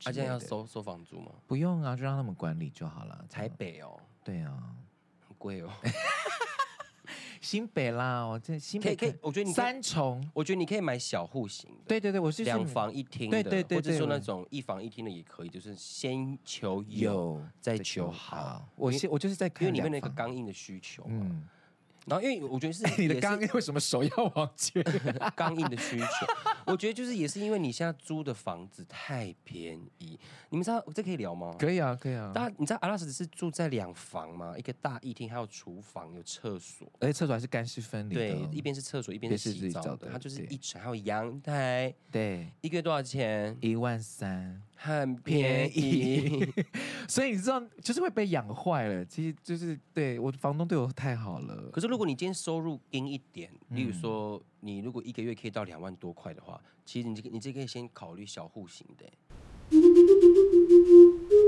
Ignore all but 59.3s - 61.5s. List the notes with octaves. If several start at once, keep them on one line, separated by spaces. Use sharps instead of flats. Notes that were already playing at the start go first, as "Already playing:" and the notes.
D#4
F4
F4
G4
F4
G4
F4
F4
F4
G#4